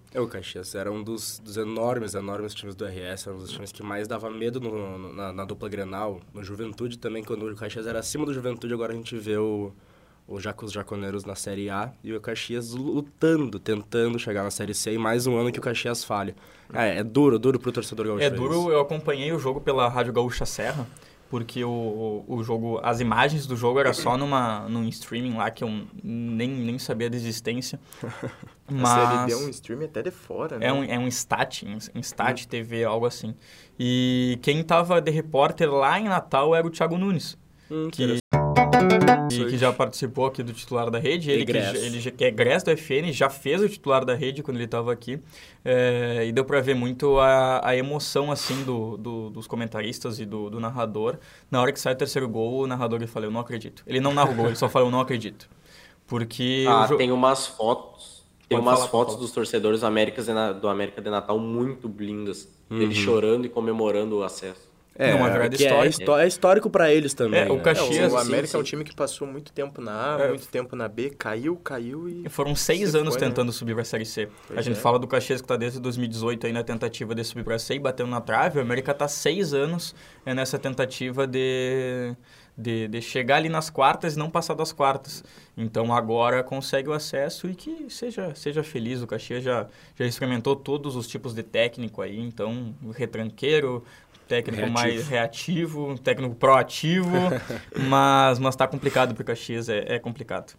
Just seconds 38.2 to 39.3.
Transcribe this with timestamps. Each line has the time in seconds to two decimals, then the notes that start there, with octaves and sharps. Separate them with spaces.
38.33 D2
38.56 D2 B3
38.73 B3
38.80 F#3
38.90 A3
39.01 D3
39.08 B3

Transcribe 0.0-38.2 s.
É, o Caxias era um dos, dos, enormes, enormes times do RS, era um dos times que mais dava medo no, no, na, na, dupla Grenal, no Juventude também, quando o Caxias era acima do Juventude, agora a gente vê o, o Jacos Jaconeiros na Série A e o Caxias lutando, tentando chegar na Série C e mais um ano que o Caxias falha. É, é duro, duro pro torcedor gaúcho. É duro, eu acompanhei o jogo pela Rádio Gaúcha Serra, porque o, o, jogo, as imagens do jogo era só numa, num streaming lá que eu nem, nem sabia da existência. Mas... A CLD é um streaming até de fora, né? É um, é um Stat, um Stat hum. TV, algo assim. E quem tava de repórter lá em Natal era o Thiago Nunes. Hum, que,